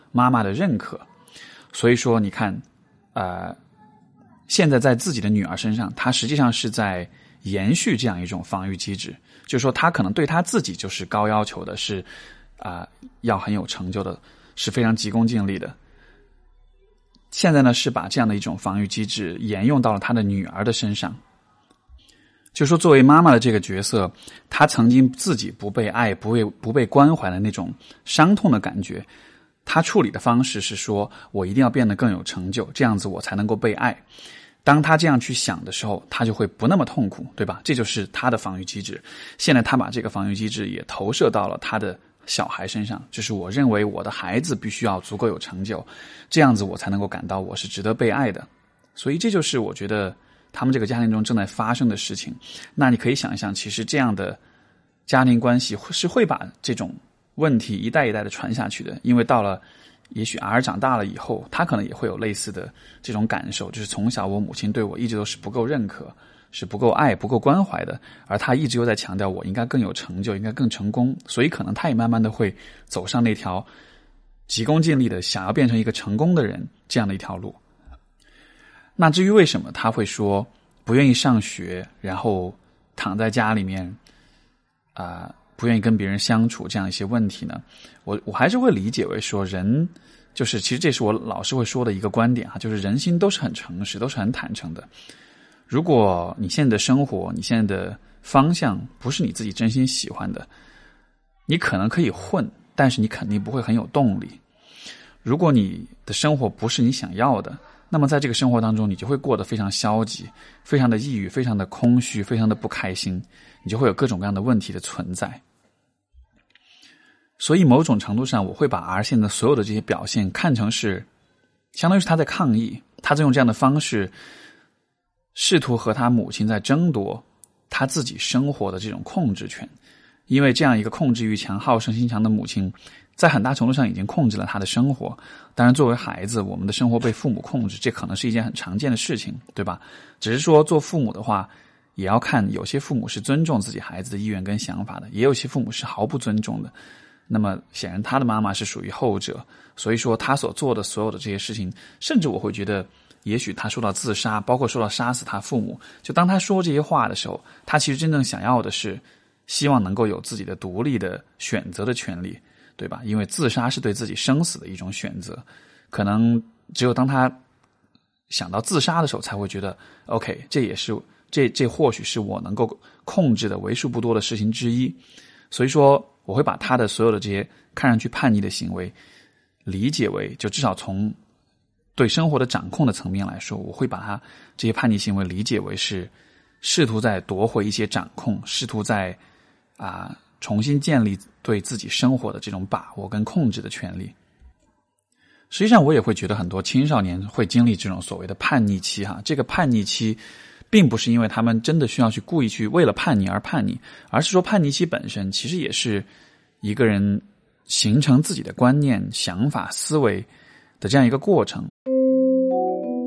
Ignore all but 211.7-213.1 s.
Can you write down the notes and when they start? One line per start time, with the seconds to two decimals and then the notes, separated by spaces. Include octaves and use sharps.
211.86 C4 C5
212.08 F#3
212.30 F#3
212.51 E4 F#4 F#5
212.67 D4 D5
212.73 C4
212.83 B3 B4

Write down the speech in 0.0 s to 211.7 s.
妈妈的认可。所以说，你看，呃，现在在自己的女儿身上，他实际上是在延续这样一种防御机制，就是说，他可能对他自己就是高要求的，是啊，要很有成就的。是非常急功近利的。现在呢，是把这样的一种防御机制沿用到了他的女儿的身上。就说作为妈妈的这个角色，她曾经自己不被爱、不被不被关怀的那种伤痛的感觉，她处理的方式是说：我一定要变得更有成就，这样子我才能够被爱。当他这样去想的时候，他就会不那么痛苦，对吧？这就是他的防御机制。现在他把这个防御机制也投射到了他的。小孩身上，就是我认为我的孩子必须要足够有成就，这样子我才能够感到我是值得被爱的。所以这就是我觉得他们这个家庭中正在发生的事情。那你可以想一想，其实这样的家庭关系是会把这种问题一代一代的传下去的，因为到了。也许儿长大了以后，他可能也会有类似的这种感受，就是从小我母亲对我一直都是不够认可，是不够爱、不够关怀的，而他一直又在强调我应该更有成就，应该更成功，所以可能他也慢慢的会走上那条急功近利的想要变成一个成功的人这样的一条路。那至于为什么他会说不愿意上学，然后躺在家里面啊？不愿意跟别人相处这样一些问题呢，我我还是会理解为说人就是其实这是我老是会说的一个观点哈，就是人心都是很诚实，都是很坦诚的。如果你现在的生活，你现在的方向不是你自己真心喜欢的，你可能可以混，但是你肯定不会很有动力。如果你的生活不是你想要的，那么在这个生活当中，你就会过得非常消极，非常的抑郁，非常的空虚，非常的不开心，你就会有各种各样的问题的存在。所以，某种程度上，我会把 R 线的所有的这些表现看成是，相当于是他在抗议，他在用这样的方式，试图和他母亲在争夺他自己生活的这种控制权。因为这样一个控制欲强、好胜心强的母亲，在很大程度上已经控制了他的生活。当然，作为孩子，我们的生活被父母控制，这可能是一件很常见的事情，对吧？只是说，做父母的话，也要看有些父母是尊重自己孩子的意愿跟想法的，也有些父母是毫不尊重的。那么显然，他的妈妈是属于后者，所以说他所做的所有的这些事情，甚至我会觉得，也许他说到自杀，包括说到杀死他父母，就当他说这些话的时候，他其实真正想要的是，希望能够有自己的独立的选择的权利，对吧？因为自杀是对自己生死的一种选择，可能只有当他想到自杀的时候，才会觉得，OK，这也是 这这或许是我能够控制的为数不多的事情之一，所以说。我会把他的所有的这些看上去叛逆的行为，理解为就至少从对生活的掌控的层面来说，我会把他这些叛逆行为理解为是试图在夺回一些掌控，试图在啊重新建立对自己生活的这种把握跟控制的权利。实际上，我也会觉得很多青少年会经历这种所谓的叛逆期哈，这个叛逆期。并不是因为他们真的需要去故意去为了叛逆而叛逆，而是说叛逆期本身其实也是一个人形成自己的观念、想法、思维的这样一个过程。